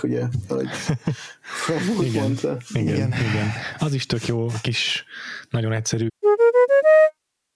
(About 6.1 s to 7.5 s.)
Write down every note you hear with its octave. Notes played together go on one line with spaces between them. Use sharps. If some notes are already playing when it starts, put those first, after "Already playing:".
G#4
A#4
B4
C#5
D#5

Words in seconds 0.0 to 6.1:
ugye, igen, mondta. Igen, igen, igen. Az is tök jó kis, nagyon egyszerű